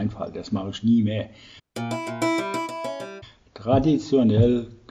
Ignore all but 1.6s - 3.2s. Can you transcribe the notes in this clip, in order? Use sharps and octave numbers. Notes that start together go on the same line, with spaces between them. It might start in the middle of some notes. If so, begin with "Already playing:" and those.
A#2
E4
A#2
E4
G3
E4
E4
C#4
G3